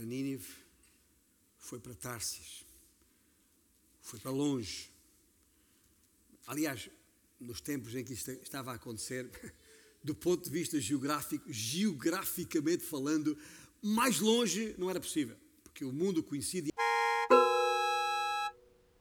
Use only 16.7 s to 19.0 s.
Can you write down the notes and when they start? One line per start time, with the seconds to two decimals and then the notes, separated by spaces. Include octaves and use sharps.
16.78 A#4 G#5 C6
17.30 F#4 A#4 B4 G#5 E6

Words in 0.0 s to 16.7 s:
Nínive, foi para Tarsis, foi para longe. Aliás, nos tempos em que isto estava a acontecer, do ponto de vista geográfico, geograficamente falando, mais longe não era possível, porque o mundo coincide